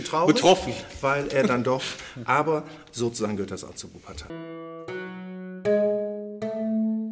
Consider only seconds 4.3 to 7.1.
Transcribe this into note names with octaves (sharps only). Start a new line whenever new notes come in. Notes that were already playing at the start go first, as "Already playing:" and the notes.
Already playing: E3
F#3
G#3
A3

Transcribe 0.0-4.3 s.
traurig, betroffen. Weil er dann doch, aber sozusagen gehört das auch zu Wuppertal.